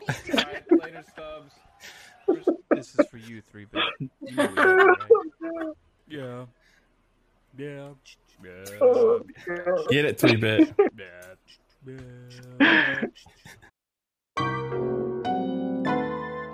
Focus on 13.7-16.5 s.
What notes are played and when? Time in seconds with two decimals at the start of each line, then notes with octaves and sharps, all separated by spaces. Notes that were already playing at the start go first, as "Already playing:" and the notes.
14.37 C2 A#4 C#6 D6 G6 B6
14.72 A1 E2 A#3 F#4
15.25 A2 F#3 G3 C4 F#5
15.85 D#2 A3 B4 F#5 C6 A6